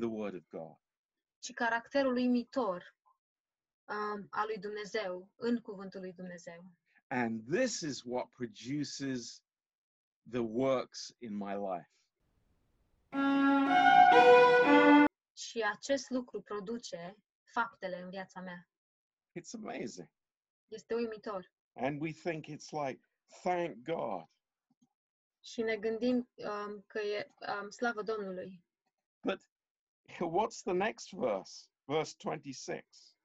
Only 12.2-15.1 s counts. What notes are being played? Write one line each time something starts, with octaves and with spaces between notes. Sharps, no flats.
C#4
F#5 G5
B4
D4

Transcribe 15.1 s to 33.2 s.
Și acest lucru produce faptele în viața mea. It's amazing. Este uimitor. And we think it's like, thank God. Și ne gândim um, că e um, slavă Domnului. But what's the next verse? Verse 26